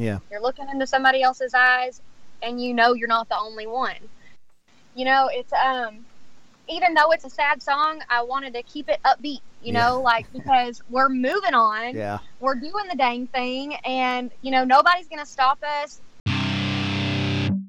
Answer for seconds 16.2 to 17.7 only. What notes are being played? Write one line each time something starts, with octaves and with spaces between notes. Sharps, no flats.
G2 C3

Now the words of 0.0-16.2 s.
Yeah. You're looking into somebody else's eyes and you know you're not the only one. You know, it's um even though it's a sad song, I wanted to keep it upbeat, you Yeah. know, like because we're moving on Yeah, we're doing the dang thing and you know nobody's gonna stop us